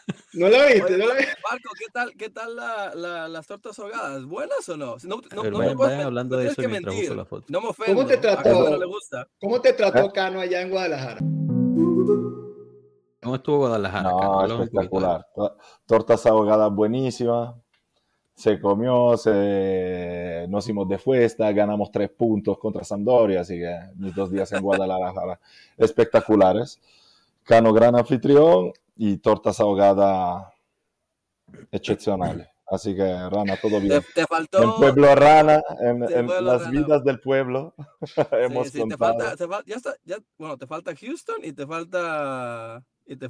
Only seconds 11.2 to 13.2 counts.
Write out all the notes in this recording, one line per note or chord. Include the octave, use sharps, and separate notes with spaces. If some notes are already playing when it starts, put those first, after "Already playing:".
Already playing: D#3 G3 C4
B2 F#3 B3
E4
F4
F#4
G#4